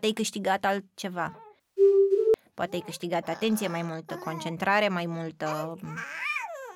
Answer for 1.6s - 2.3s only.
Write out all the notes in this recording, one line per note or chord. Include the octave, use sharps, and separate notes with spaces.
G4
G4
A4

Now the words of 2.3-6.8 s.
Poate ai câștigat atenție, mai multă concentrare, mai multă